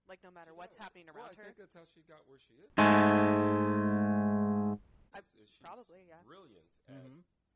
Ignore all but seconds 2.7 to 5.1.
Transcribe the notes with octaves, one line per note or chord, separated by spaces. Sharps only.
G#2 G#3 A3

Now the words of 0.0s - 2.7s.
Like no matter what's Yeah, happening well, around I her. I think that's how she got where she is.